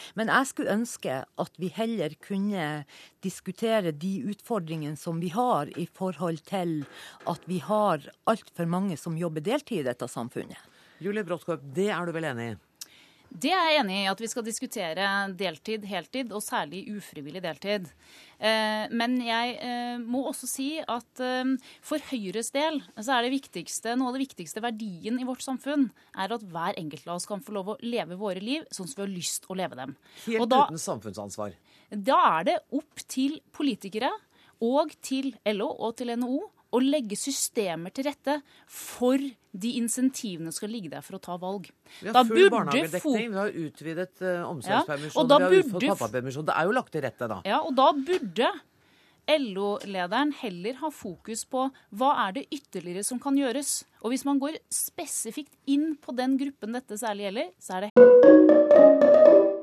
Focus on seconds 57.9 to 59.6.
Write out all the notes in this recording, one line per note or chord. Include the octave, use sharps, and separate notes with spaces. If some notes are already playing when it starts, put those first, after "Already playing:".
A#3 B4
D#4 F#4 C#5
A#3 D5
D5
C#4 F4 D#5
B3 D5
D#5
E4 D5
G4